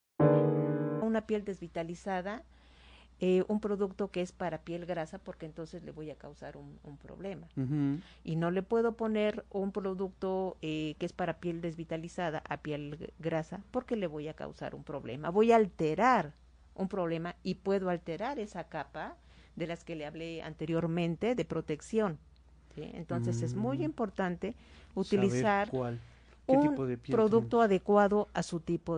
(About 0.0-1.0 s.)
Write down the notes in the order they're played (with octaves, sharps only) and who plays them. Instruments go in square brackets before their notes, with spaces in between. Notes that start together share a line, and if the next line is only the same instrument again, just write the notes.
[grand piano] D3 [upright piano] D#3 A#3 D4 G#4 B4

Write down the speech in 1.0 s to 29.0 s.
una piel desvitalizada eh, un producto que es para piel grasa porque entonces le voy a causar un, un problema y no le puedo poner un producto eh, que es para piel desvitalizada a piel grasa porque le voy a causar un problema. Voy a alterar un problema y puedo alterar esa capa de las que le hablé anteriormente de protección. ¿sí? Entonces es muy Mm. importante utilizar cuál, un producto adecuado a su tipo